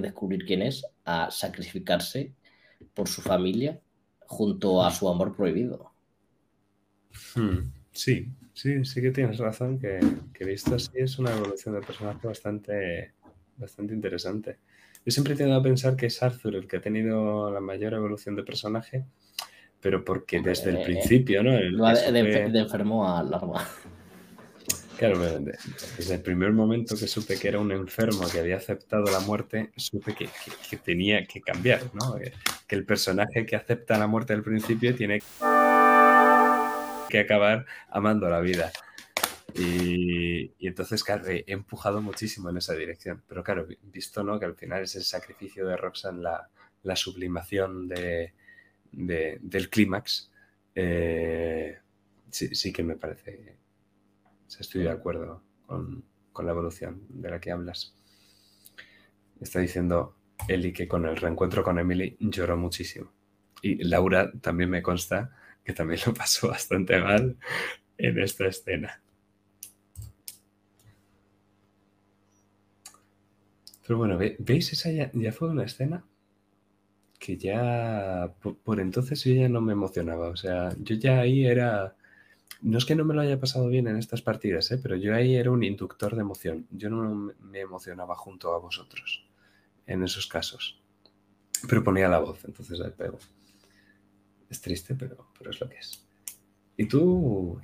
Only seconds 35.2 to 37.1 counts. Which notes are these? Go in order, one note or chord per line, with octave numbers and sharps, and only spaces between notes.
B3 D4 A4 D5 G5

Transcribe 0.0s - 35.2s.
descubrir quién es, a sacrificarse por su familia junto a su amor prohibido. Hmm, sí, sí, sí que tienes razón, que, que visto así es una evolución de personaje bastante, bastante interesante. Yo siempre he tenido a pensar que es Arthur el que ha tenido la mayor evolución de personaje, pero porque desde el principio, ¿no? de, enfermo a larva. Desde el primer momento que supe que era un enfermo que había aceptado la muerte, supe que, tenía que cambiar, ¿no? Que, el personaje que acepta la muerte al principio tiene